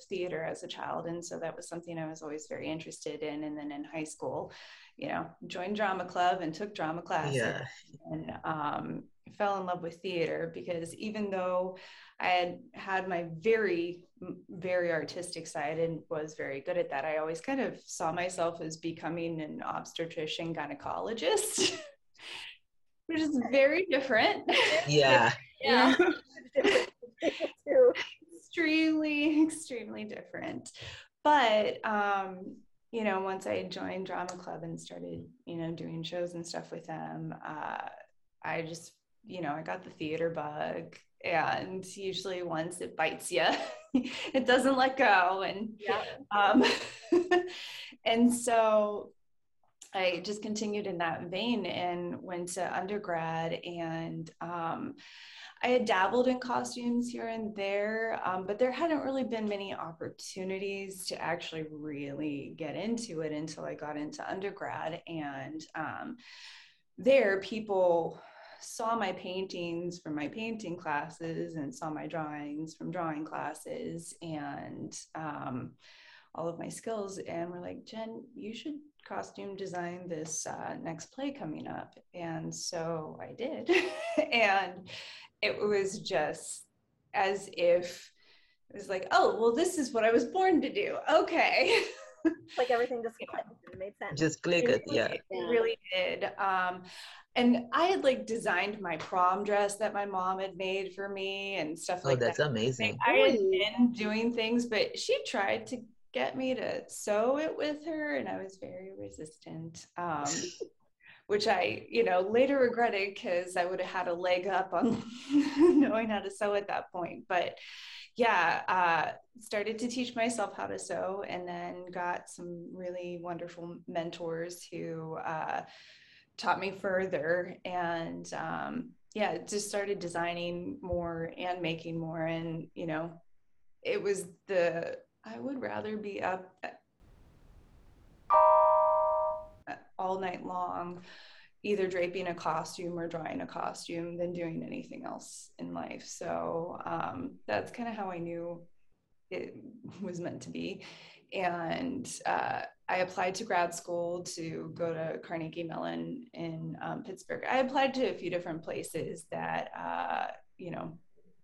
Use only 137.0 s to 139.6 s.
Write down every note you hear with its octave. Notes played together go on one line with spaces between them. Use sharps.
D#5 G5 A#5 B5 D6